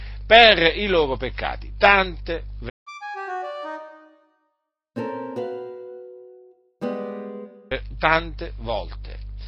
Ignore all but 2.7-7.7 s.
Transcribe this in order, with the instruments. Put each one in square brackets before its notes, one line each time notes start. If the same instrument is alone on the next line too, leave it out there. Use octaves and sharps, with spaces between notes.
[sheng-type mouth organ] D6
G#5
G4
F#4
D5
D#4
[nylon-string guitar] C4 C#4 A4 A#4
F#4 B4 F5
G3 G#3 B3 G4